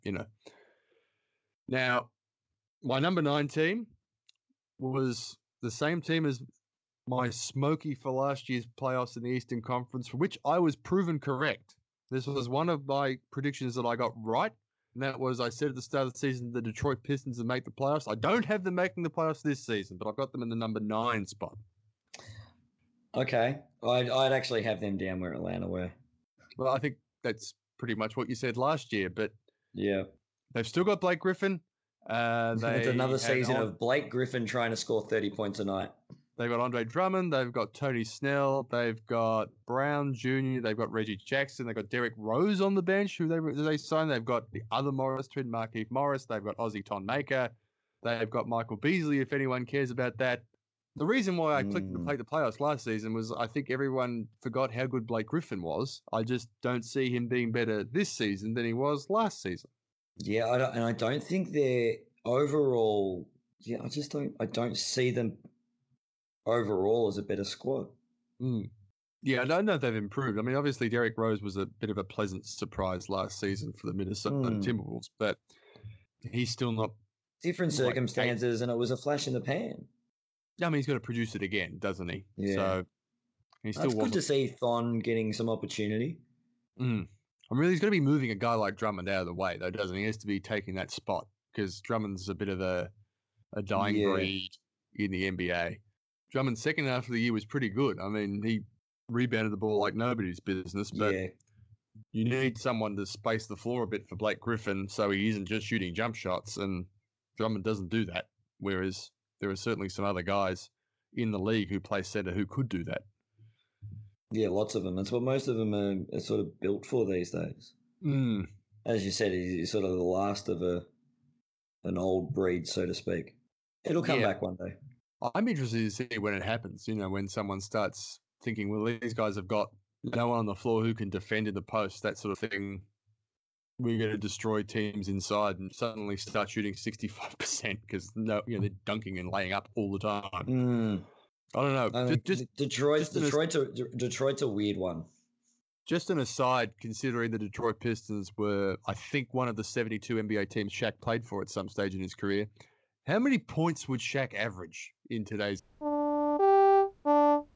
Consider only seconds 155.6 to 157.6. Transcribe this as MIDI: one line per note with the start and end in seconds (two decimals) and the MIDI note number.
155.82 156.38 62
156.39 156.83 67
157.06 157.35 62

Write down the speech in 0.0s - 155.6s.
You know. Now, my number nine team was the same team as my smoky for last year's playoffs in the Eastern Conference, for which I was proven correct. This was one of my predictions that I got right. And that was I said at the start of the season the Detroit Pistons would make the playoffs. I don't have them making the playoffs this season, but I've got them in the number nine spot. Okay, I'd I'd actually have them down where Atlanta were. Well, I think that's pretty much what you said last year, but Yeah, they've still got Blake Griffin. Uh, they it's another season An- of Blake Griffin trying to score thirty points a night. They've got Andre Drummond. They've got Tony Snell. They've got Brown Jr. They've got Reggie Jackson. They've got Derrick Rose on the bench, who they they signed. They've got the other Morris twin, Markieff Morris. They've got Ozzy Thon Maker. They've got Michael Beasley, if anyone cares about that. The reason why I clicked to Mm. play the playoffs last season was I think everyone forgot how good Blake Griffin was. I just don't see him being better this season than he was last season. Yeah, I don't, and I don't think they're overall. Yeah, I just don't. I don't see them overall as a better squad. Mm. Yeah, I don't know if they've improved. I mean, obviously, Derrick Rose was a bit of a pleasant surprise last season for the Minnesota Mm. Timberwolves, but he's still not. Different Like, circumstances, and it was a flash in the pan. I mean, he's got to produce it again, doesn't he? Yeah. So he still It's good to see Thon getting some opportunity. Mm. I mean, he's going to be moving a guy like Drummond out of the way, though, doesn't he? He has to be taking that spot because Drummond's a bit of a a dying Yeah. breed in the NBA. Drummond's second half of the year was pretty good. I mean, he rebounded the ball like nobody's business, but yeah, you need someone to space the floor a bit for Blake Griffin so he isn't just shooting jump shots. And Drummond doesn't do that. Whereas there are certainly some other guys in the league who play center who could do that. Yeah, lots of them. That's what most of them are, are sort of built for these days. Mm. As you said, he's sort of the last of a an old breed, so to speak. It'll come Yeah. back one day. I'm interested to see when it happens. You know, when someone starts thinking, well, these guys have got no one on the floor who can defend in the post, that sort of thing. We're going to destroy teams inside and suddenly start shooting 65% because no, you know, they're dunking and laying up all the time. Mm. I don't know. I mean, just, Detroit. just Detroit's a, De- Detroit's a weird one. just an aside, considering the Detroit Pistons were, I think, one of the 72 NBA teams Shaq played for at some stage in his career. How many points would Shaq average in today's